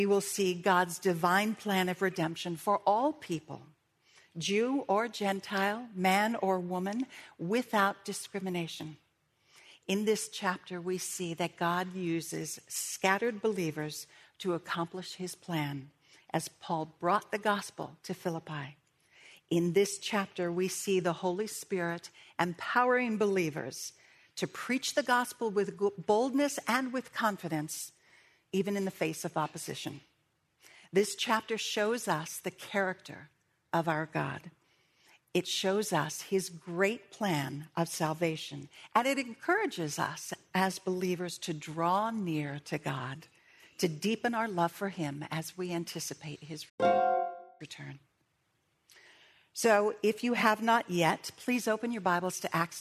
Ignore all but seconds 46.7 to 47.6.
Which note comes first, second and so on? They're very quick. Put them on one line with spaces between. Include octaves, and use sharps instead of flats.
C5 F5 F#4